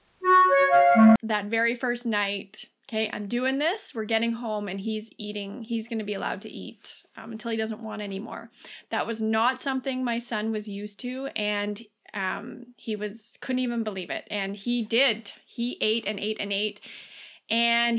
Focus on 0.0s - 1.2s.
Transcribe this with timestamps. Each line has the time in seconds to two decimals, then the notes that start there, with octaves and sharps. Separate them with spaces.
0.24 F#4
0.51 C#5
0.70 F5
0.96 A3